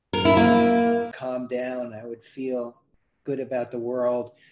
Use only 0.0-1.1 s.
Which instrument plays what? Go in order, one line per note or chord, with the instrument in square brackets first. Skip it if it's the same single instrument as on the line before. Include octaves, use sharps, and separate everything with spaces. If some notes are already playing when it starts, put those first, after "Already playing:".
[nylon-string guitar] A#4
E4
A#3